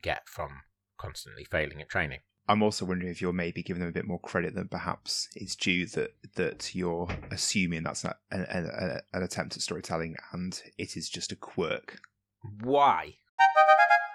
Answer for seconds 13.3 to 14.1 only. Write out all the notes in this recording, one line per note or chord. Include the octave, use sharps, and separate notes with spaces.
G5 A#5
D#5 G5
D#5 G5
F5 G#5
F5 G#5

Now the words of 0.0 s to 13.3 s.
get from constantly failing at training. I'm also wondering if you're maybe giving them a bit more credit than perhaps is due. That that you're assuming that's an, an, an, an attempt at storytelling, and it is just a quirk. Why?